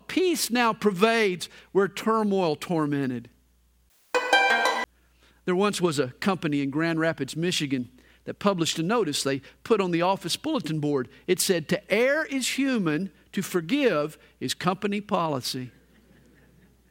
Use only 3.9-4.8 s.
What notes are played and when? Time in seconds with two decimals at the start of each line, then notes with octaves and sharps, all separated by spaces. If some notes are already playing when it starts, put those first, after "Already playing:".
4.14 B4
4.33 G5
4.50 A#3
4.65 B5